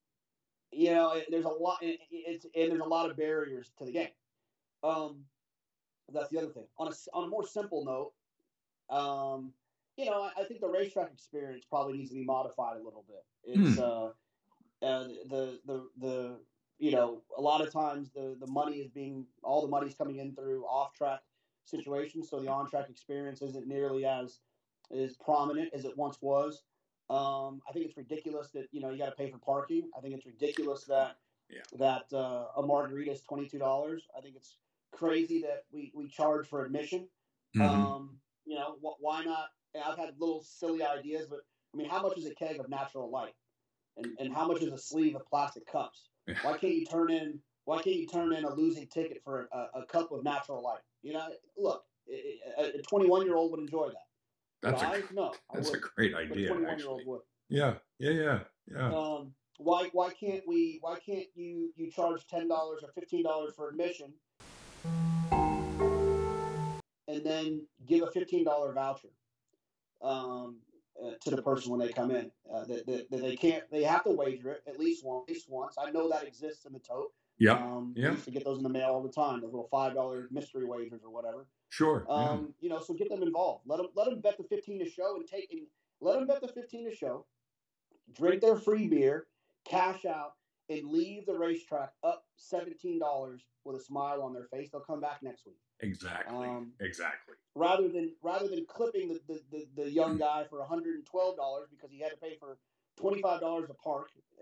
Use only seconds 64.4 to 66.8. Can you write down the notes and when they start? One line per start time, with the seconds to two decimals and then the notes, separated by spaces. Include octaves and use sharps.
64.84 E3
65.32 D#2 D#3 G#3 F#4 G5 A#5
65.80 G4 A4 E5